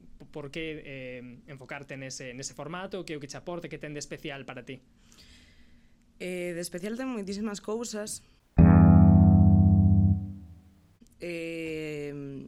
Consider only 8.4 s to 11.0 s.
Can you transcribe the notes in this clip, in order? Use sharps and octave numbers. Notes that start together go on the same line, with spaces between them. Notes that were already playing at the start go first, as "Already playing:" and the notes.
E2 G2